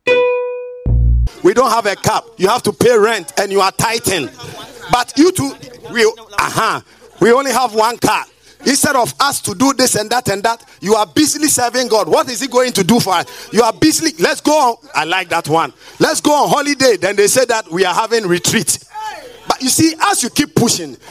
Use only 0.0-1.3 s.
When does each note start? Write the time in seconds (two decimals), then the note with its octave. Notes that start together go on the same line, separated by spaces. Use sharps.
0.07 B4
0.86 A#1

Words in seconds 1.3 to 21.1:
We don't have a cap. You have to pay rent and you are tighten. But you two, we, uh-huh, we only have one car. Instead of us to do this and that and that, you are busily serving God. What is He going to do for us? You are busily. Let's go on. I like that one. Let's go on holiday. Then they say that we are having retreat. But you see, as you keep pushing,